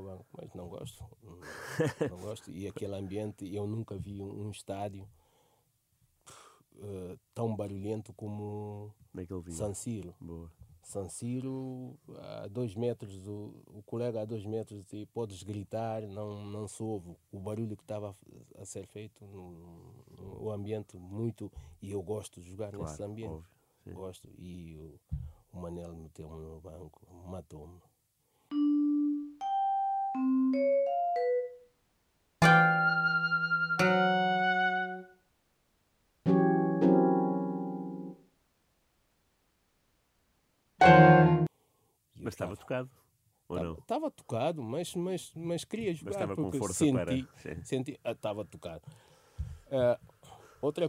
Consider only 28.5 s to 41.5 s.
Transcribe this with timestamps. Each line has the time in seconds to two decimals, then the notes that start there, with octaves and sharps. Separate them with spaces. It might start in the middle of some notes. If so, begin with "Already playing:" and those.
28.51 D4
29.41 G5
30.15 C4
30.53 C#5
30.86 F5
31.16 B4
32.42 E3 F4 D5 G5 F6
33.79 F#3 F#5
36.26 E3 F#3 C#4 G4 C#5
36.81 F#3 C4 C#4 E4 G4 A#4
40.81 E2 D#3 F3 F4 C5 C#5 F#5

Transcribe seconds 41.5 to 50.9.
Mas estava tocado? Ou não? Estava tocado, mas, mas, mas queria jogar estava com força senti, para- senti estava tocado. Ah, outra